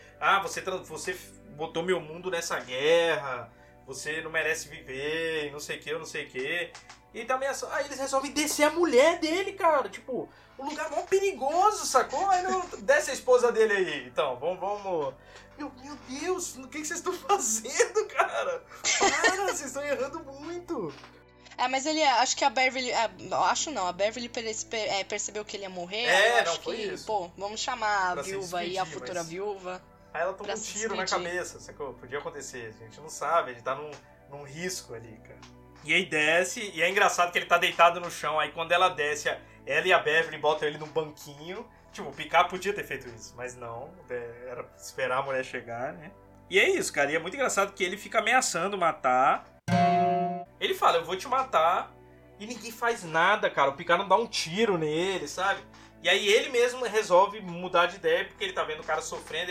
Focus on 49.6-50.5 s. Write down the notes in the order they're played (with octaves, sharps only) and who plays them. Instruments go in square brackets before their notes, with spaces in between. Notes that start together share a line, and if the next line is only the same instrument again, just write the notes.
[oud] F3 F#3